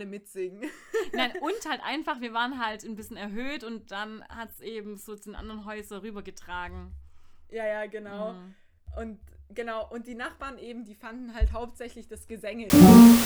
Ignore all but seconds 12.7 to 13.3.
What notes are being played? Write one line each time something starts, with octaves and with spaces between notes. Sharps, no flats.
D4
F#3
A#3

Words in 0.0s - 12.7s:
mitsingen. Nein, und halt einfach, wir waren halt ein bisschen erhöht und dann hat es eben so zu den anderen Häusern rübergetragen. ja, ja, genau. Mhm. Und genau, und die Nachbarn eben, die fanden halt hauptsächlich das Gesänge